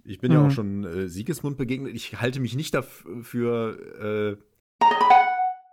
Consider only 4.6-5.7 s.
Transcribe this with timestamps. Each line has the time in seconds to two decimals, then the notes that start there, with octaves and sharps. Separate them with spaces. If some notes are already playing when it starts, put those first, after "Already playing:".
4.81 A#5
4.91 D#5
5.01 B5
5.10 F#5